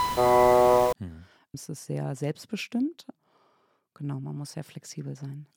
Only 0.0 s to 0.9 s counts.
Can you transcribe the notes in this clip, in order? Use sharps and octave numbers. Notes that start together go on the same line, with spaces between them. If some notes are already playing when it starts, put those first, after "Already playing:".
Already playing: B5
B2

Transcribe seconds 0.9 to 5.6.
Hm. Es ist sehr selbstbestimmt. Genau, man muss sehr flexibel sein.